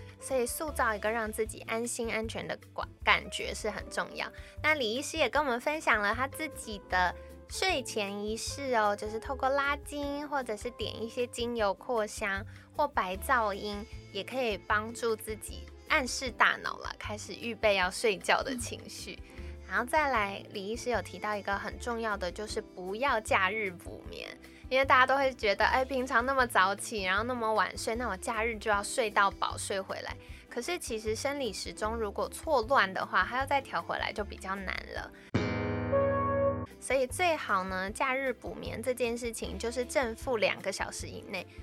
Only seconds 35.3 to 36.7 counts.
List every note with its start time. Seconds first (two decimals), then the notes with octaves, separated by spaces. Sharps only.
35.34 E2 G#2
35.92 C#5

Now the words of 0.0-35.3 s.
所以塑造一个让自己安心安全的感感觉是很重要。那李医师也跟我们分享了他自己的。睡前仪式哦，就是透过拉筋，或者是点一些精油扩香或白噪音，也可以帮助自己暗示大脑了，开始预备要睡觉的情绪。然后再来，李医师有提到一个很重要的，就是不要假日补眠，因为大家都会觉得，哎，平常那么早起，然后那么晚睡，那我假日就要睡到饱，睡回来。可是其实生理时钟如果错乱的话，还要再调回来就比较难了。